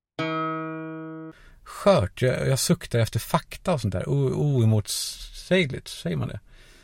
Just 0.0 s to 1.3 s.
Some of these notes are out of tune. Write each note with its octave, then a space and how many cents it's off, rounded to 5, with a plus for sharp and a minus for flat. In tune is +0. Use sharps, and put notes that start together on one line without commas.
D#3 +45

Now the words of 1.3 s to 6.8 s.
skört. Jag, jag suktar efter fakta och sånt där. Oemotsägligt, säger man det?